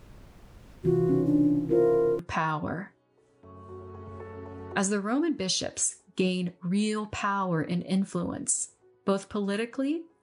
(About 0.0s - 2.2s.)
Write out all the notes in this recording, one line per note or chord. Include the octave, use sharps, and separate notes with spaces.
C3 E3 F4 F#4
C#3 C#4 D#4
D4
E4 F4 A#4 C5